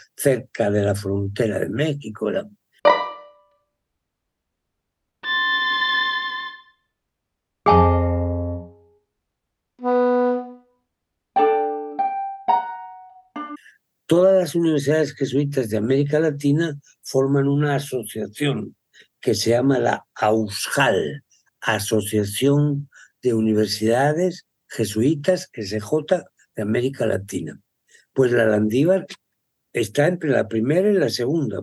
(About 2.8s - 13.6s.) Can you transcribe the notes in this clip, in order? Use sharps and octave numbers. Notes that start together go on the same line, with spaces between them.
D5 A#5 B5
C6 A6
F2 G#4 D#5 F5 G#5 A5
B3
D4 A4 D5 G5
G5
F#5 A#5
D4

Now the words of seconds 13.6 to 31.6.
todas las universidades jesuitas de América Latina forman una asociación que se llama la AUSJAL, Asociación de Universidades Jesuitas SJ de América Latina. Pues la Landívar está entre la primera y la segunda.